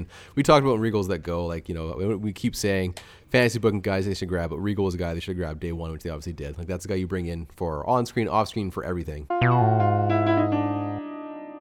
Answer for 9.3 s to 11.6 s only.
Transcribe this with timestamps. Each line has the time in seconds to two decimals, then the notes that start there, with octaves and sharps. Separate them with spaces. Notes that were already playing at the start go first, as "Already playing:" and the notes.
Already playing: F4
9.41 B2
9.51 F#4
9.61 A2
9.80 G#2 F4
10.09 E4
10.26 E4
10.37 D#4
10.52 D4